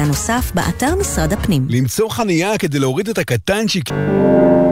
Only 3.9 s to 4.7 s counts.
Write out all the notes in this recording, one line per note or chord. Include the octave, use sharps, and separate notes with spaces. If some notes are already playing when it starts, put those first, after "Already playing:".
Already playing: G1
E2
F2 G3
F#2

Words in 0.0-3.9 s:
נוסף, באתר משרד הפנים. למצוא חנייה כדי להוריד את הקטנצ'יק